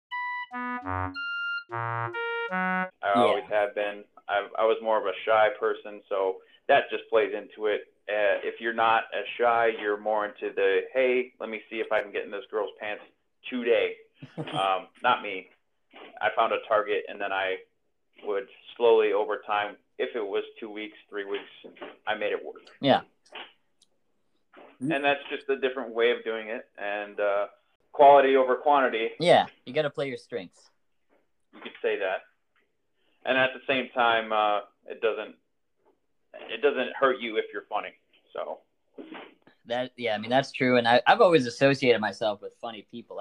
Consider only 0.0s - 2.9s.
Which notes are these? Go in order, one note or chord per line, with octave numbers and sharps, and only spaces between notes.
B5
B3
F#2
F6
A#2
A#4
F#3